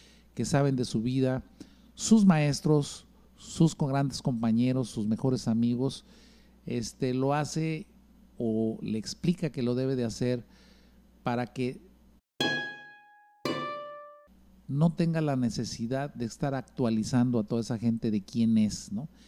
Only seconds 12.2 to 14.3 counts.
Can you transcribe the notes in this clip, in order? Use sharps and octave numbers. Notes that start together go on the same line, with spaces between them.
G#5
D5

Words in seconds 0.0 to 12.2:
que saben de su vida, sus maestros, sus grandes compañeros, sus mejores amigos, este, lo hace o le explica que lo debe de hacer para que